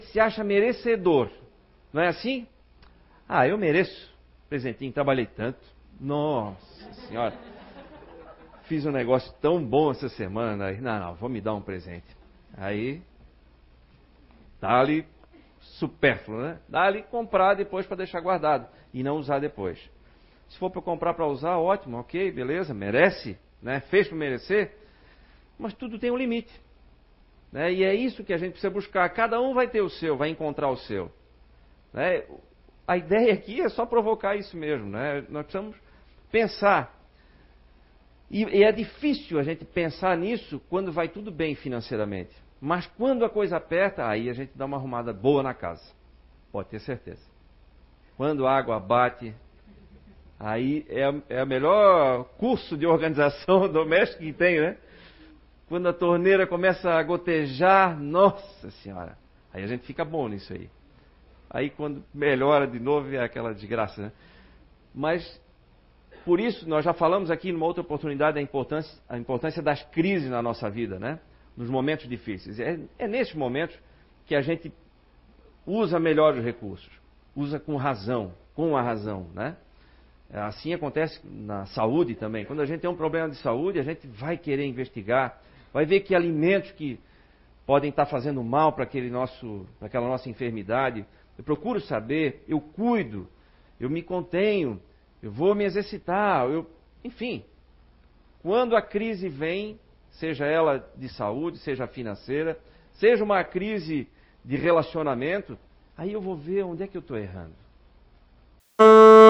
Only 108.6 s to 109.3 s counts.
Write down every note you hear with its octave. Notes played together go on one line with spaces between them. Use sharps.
A3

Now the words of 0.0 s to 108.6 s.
se acha merecedor. Não é assim? Ah, eu mereço. Presentinho, trabalhei tanto. Nossa Senhora. Fiz um negócio tão bom essa semana. Aí, não, não, vou me dar um presente. Aí, tá ali supérfluo, né? Dá ali comprar depois para deixar guardado e não usar depois. Se for para comprar para usar, ótimo, ok, beleza, merece, né? Fez para merecer, mas tudo tem um limite. Né? E é isso que a gente precisa buscar. Cada um vai ter o seu, vai encontrar o seu. Né? A ideia aqui é só provocar isso mesmo. Né? Nós precisamos pensar. E, e é difícil a gente pensar nisso quando vai tudo bem financeiramente. Mas quando a coisa aperta, aí a gente dá uma arrumada boa na casa. Pode ter certeza. Quando a água bate, aí é, é o melhor curso de organização doméstica que tem, né? Quando a torneira começa a gotejar, nossa senhora, aí a gente fica bom nisso aí. Aí quando melhora de novo é aquela desgraça, né? Mas por isso nós já falamos aqui numa outra oportunidade a importância, a importância das crises na nossa vida, né? Nos momentos difíceis. É, é nesses momentos que a gente usa melhor os recursos, usa com razão, com a razão, né? Assim acontece na saúde também. Quando a gente tem um problema de saúde, a gente vai querer investigar, vai ver que alimentos que podem estar fazendo mal para aquele nosso, para aquela nossa enfermidade. Eu procuro saber, eu cuido, eu me contenho, eu vou me exercitar, eu, enfim. Quando a crise vem, seja ela de saúde, seja financeira, seja uma crise de relacionamento, aí eu vou ver onde é que eu estou errando.